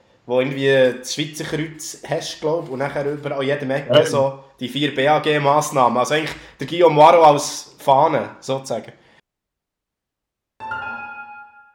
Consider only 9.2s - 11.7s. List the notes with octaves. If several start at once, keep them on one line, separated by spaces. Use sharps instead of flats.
A5
F6
G#5